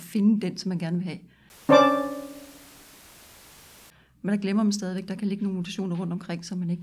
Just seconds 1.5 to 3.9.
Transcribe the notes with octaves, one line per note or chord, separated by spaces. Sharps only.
C#4 D4 C5 D5 A5 D6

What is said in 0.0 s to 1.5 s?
finde den, som man gerne vil have.